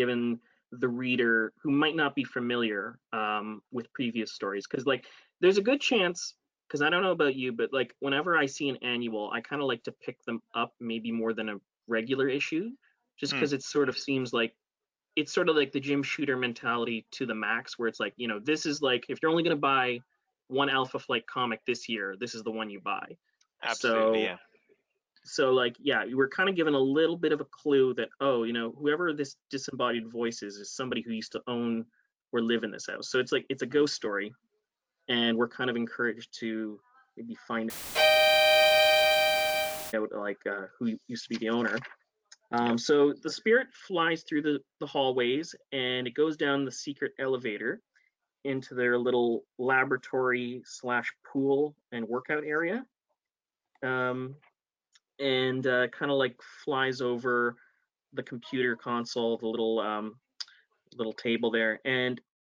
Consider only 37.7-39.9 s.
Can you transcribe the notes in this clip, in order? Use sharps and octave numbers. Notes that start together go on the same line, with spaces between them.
D#5 G5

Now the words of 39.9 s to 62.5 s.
out like uh, who used to be the owner. Um, so the spirit flies through the, the hallways and it goes down the secret elevator into their little laboratory slash pool and workout area. Um, and uh, kind of like flies over the computer console, the little um, little table there, and